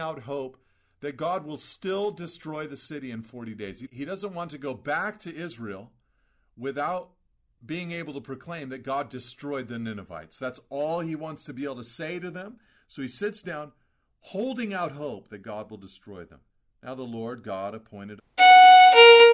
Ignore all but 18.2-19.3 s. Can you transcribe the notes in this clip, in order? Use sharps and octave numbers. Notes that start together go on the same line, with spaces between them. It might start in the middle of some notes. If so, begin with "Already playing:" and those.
F#5
A#4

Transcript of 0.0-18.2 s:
out hope that God will still destroy the city in 40 days. He doesn't want to go back to Israel without being able to proclaim that God destroyed the Ninevites. That's all he wants to be able to say to them. So he sits down, holding out hope that God will destroy them. Now the Lord God appointed